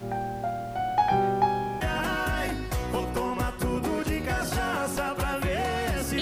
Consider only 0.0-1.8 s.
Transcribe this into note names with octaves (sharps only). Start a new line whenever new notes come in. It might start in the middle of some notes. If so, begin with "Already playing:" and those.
Already playing: A#2 G3 F5
G5
F5
F#5
G#5
B2 G3 G5
G#5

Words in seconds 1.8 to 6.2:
ai, vou tomar tudo de cachaça pra ver se